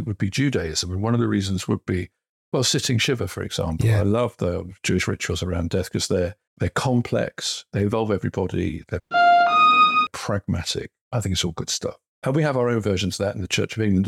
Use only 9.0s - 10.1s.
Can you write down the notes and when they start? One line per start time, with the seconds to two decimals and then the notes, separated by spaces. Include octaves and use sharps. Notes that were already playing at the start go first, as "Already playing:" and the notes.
9.13 F5
9.50 D#6